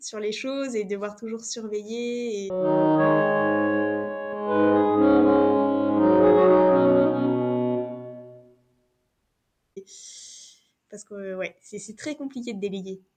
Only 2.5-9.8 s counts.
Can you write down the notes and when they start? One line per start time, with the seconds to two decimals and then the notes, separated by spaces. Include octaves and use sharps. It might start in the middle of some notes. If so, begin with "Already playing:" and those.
Already playing: F#3
2.61 D#3 D#4
2.98 G#3 C#5
3.35 G#2
3.73 G#3
4.10 G#3
4.47 G#2 B4
4.72 G#4
4.85 G#2
4.97 C#4
5.14 B3
5.22 G#3 C#4
5.59 G#2
5.96 F#3 D#4
6.21 G#4
6.34 F#3 F#4
6.46 D#4
6.71 B2 C#4
6.84 D#4
6.89 C#4
7.01 D#4
7.08 B2 C#4